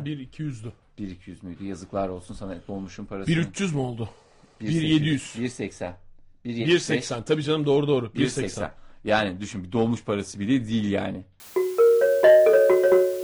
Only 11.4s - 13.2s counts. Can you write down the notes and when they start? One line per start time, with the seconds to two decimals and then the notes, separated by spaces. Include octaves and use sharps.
11.56 F#4
11.78 A#4
12.01 C#5
12.23 F#4 D#5
12.46 A4
12.53 C#5
12.70 F#4
12.83 C#5
12.92 F#4